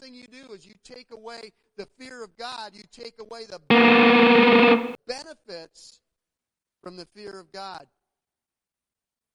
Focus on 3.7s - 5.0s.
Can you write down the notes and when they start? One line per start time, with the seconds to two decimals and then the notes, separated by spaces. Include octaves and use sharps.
3.71 A#3 B3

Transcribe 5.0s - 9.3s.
benefits from the fear of God.